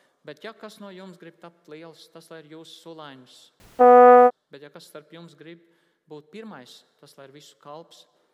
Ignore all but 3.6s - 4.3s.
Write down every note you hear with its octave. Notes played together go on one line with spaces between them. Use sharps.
B3